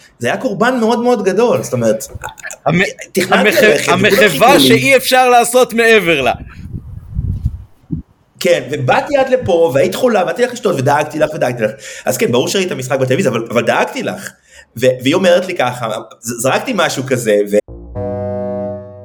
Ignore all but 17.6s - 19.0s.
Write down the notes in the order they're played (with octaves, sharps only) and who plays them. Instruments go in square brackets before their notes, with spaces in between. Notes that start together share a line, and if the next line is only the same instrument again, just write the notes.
[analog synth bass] A#1
[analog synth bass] G2 [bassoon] B2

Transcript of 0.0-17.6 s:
זה היה קורבן מאוד מאוד גדול, זאת אומרת, המחווה שאי אפשר לעשות מעבר לה. כן, ובאתי עד לפה, והיית חולה, באתי לך לשתות, ודאגתי לך ודאגתי לך. אז כן, ברור שראית משחק בטלוויזיה, אבל, אבל דאגתי לך. והיא אומרת לי ככה, זרקתי משהו כזה,